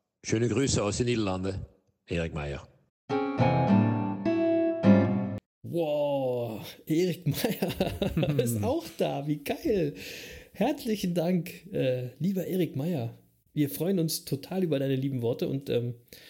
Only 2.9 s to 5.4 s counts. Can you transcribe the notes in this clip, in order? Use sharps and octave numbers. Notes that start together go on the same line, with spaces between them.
C4 C#4 G#4 G5
F2 C3 E3 C4 F#5 G#5
A2 G3 A#3 C4 D4
E4 F#4
G#2 G3 C4 C#4 E4 F4
B2